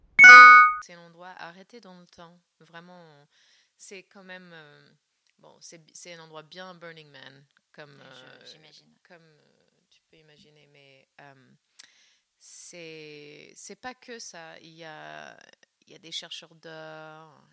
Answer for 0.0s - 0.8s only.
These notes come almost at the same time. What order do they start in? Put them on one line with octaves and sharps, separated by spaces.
C#7 F#6 D#6